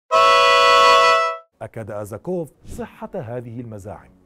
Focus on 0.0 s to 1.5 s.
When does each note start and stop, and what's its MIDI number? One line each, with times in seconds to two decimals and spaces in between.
0.13 1.36 71
0.13 1.36 73
0.13 1.36 76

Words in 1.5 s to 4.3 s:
أكد أزاكوف صحة هذه المزاعم